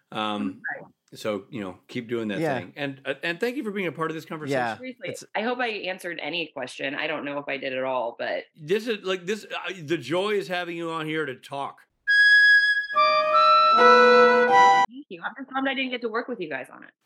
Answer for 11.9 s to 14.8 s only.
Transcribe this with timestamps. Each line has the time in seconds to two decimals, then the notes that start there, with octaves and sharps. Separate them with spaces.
12.08 G#6
12.96 D#5 D6
13.33 E6
13.74 A#3 B4
14.50 G5 B5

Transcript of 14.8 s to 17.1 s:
thank you. I'm just bummed I didn't get to work with you guys on it.